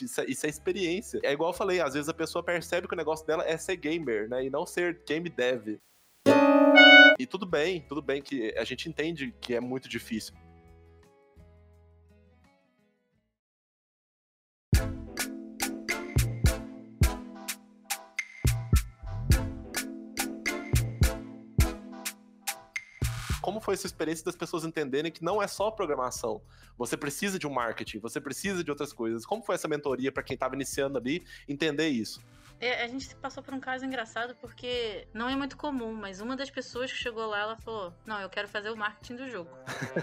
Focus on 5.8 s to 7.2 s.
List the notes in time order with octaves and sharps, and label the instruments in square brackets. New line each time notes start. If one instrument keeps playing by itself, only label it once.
[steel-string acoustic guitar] C#4 D4 D#5
[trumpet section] F#5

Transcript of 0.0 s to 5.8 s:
Isso é, isso é experiência. É igual eu falei, às vezes a pessoa percebe que o negócio dela é ser gamer, né? E não ser game dev.